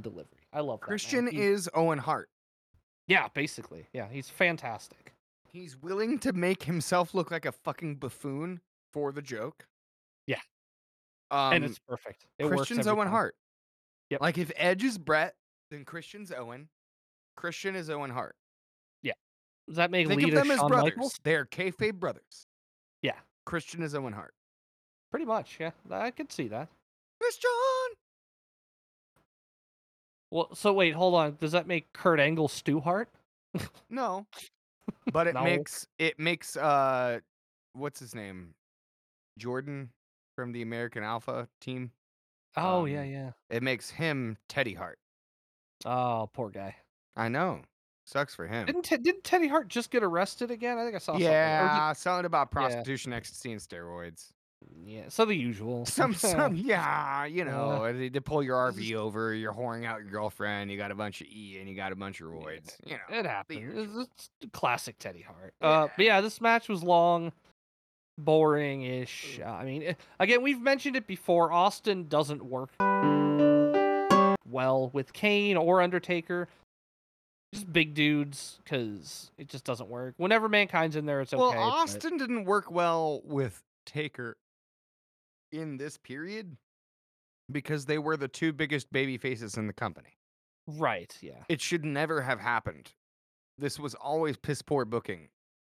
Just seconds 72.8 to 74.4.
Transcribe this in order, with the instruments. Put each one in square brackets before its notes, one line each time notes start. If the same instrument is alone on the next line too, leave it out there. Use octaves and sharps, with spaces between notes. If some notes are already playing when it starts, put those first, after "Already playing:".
Already playing: [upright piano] G3 [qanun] B4
[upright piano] D3
D4
G4
[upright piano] G3 [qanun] C#5